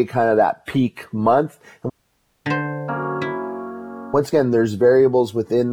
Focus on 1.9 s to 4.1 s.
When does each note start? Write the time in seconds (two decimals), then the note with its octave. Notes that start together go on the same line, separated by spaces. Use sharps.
2.46 D3 C5
2.88 F#2 A#3 C#4
3.22 E4